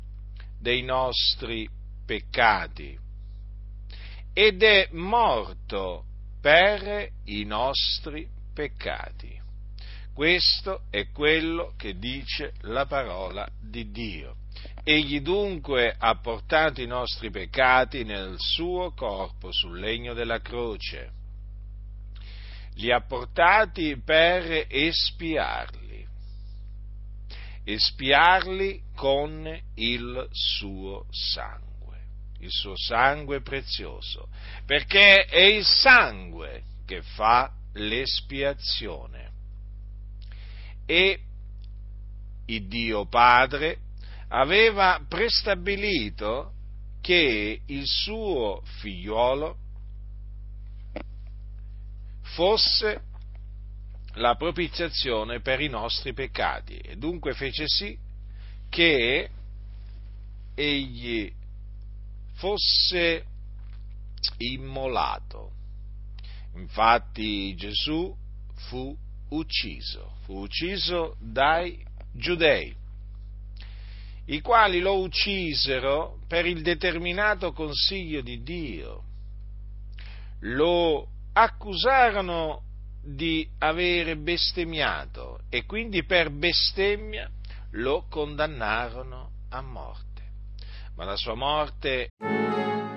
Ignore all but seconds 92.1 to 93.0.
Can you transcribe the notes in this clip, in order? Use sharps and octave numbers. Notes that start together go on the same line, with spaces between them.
A2 E3 G#3 C#4 F#4 A4
G#4